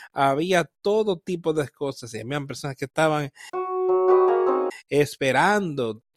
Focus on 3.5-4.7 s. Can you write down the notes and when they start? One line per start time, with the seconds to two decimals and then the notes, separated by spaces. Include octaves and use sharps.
3.53 F#4
3.89 F#3
4.08 F#4 G4 B4 D#5
4.27 A#3 G#4 A#5
4.46 C4 C#4 D#4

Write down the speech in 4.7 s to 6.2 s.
esperando